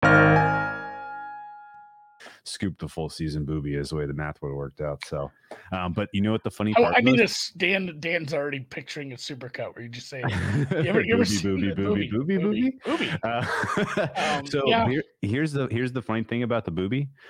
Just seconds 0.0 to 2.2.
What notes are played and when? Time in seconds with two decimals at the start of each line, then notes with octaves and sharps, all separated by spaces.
0.02 G#1 D#3 F5 F6 A#6
0.36 G#5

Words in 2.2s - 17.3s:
scooped the full season booby as the way the math would have worked out. So, um, but you know what the funny part I need was? this. Dan Dan's already picturing a supercut where you just say, "You ever, you ever booby, seen booby, booby, booby, booby, booby?" Uh, Um, so yeah. here, here's the here's the funny thing about the booby.